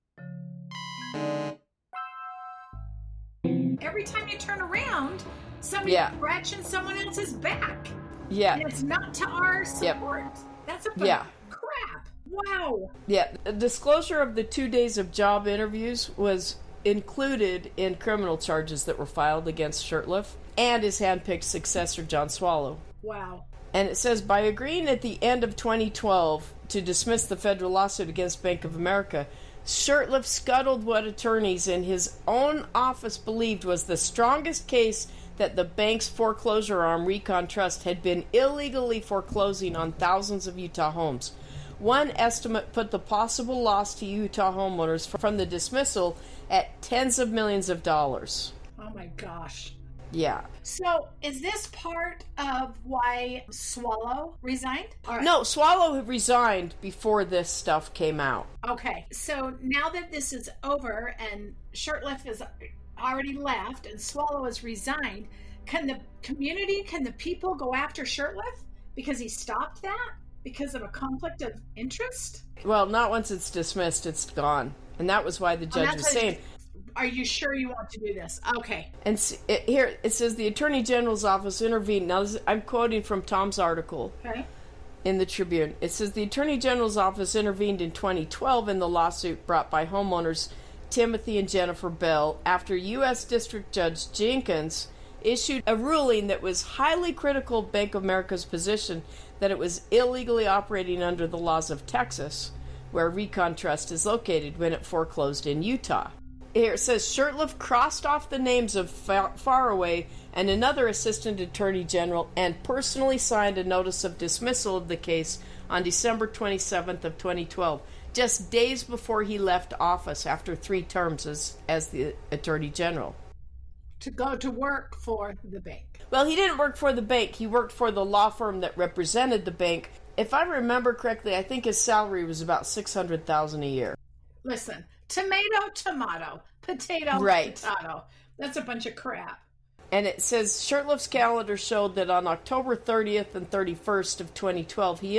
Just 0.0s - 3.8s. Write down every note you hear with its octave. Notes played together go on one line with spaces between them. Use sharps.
C#3 F3
B5 C6
B3 G#6
D3 G#3 D#4 D5
F#5 C6 E6 G6
G#1
C3 E3 F3 B3 C4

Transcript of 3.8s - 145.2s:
Every time you turn around, somebody's yeah. scratching someone else's back. Yeah. And it's not to our support. Yep. That's a yeah. crap. Wow. Yeah. The disclosure of the two days of job interviews was included in criminal charges that were filed against Shurtleff and his handpicked successor, John Swallow. Wow. And it says by agreeing at the end of 2012 to dismiss the federal lawsuit against Bank of America, Shurtleff scuttled what attorneys in his own office believed was the strongest case that the bank's foreclosure arm, Recon Trust, had been illegally foreclosing on thousands of Utah homes. One estimate put the possible loss to Utah homeowners from the dismissal at tens of millions of dollars. Oh my gosh. Yeah. So, is this part of why Swallow resigned? No, Swallow resigned before this stuff came out. Okay. So, now that this is over and Shurtleff has already left and Swallow has resigned, can the community, can the people go after Shurtleff because he stopped that? Because of a conflict of interest? Well, not once it's dismissed, it's gone. And that was why the oh, judge was saying, are you sure you want to do this? Okay. And it, here it says the Attorney General's office intervened. Now is, I'm quoting from Tom's article. Okay. In the Tribune, it says the Attorney General's office intervened in 2012 in the lawsuit brought by homeowners Timothy and Jennifer Bell after U.S. District Judge Jenkins issued a ruling that was highly critical of Bank of America's position that it was illegally operating under the laws of Texas, where Recon Trust is located, when it foreclosed in Utah. Here it says Shurtleff crossed off the names of Faraway and another assistant attorney general and personally signed a notice of dismissal of the case on December 27th of 2012, just days before he left office after three terms as, as the attorney general. To go to work for the bank. Well, he didn't work for the bank. He worked for the law firm that represented the bank. If I remember correctly, I think his salary was about 600,000 a year. Listen, tomato, tomato, potato, right. potato. That's a bunch of crap. And it says Shurtleff's calendar showed that on October 30th and 31st of 2012, he